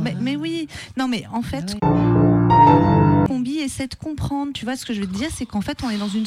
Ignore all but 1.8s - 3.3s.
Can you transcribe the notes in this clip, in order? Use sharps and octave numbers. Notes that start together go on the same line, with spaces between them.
A#1 A5
A#2
A#1
A#2
G1 A#5
G2 E3 A5
G1
E3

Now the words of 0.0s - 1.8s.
mais, mais oui, non, mais en fait, Ah ouais.